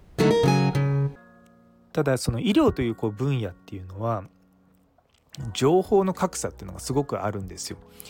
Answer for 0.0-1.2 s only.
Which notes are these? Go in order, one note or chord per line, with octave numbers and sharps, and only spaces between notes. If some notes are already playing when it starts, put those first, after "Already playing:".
D3 D#3 F#3 A3 E4 F#4
A#4
C#3 F#3 G#5
C#3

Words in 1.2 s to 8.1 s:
ただその医療というこう分野っていうのは情報の格差っていうのがすごくあるんですよ。